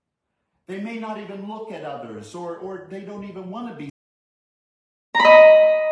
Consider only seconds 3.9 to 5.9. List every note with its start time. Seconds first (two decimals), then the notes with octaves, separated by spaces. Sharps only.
5.15 A#5
5.20 B5
5.25 D#5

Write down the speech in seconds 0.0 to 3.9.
They may not even look at others, or, or they don't even want to be